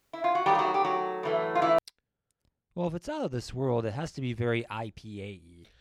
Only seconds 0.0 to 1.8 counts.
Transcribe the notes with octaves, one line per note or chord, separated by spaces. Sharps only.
E4
F4
F#4
D#3 F#3 G3 A3 G4
F4
F#3 F#4
G4
F#3 F#4
A2 E3 A3
F4
E3 E4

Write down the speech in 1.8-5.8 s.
Well, if it's out of this world, it has to be very IPA.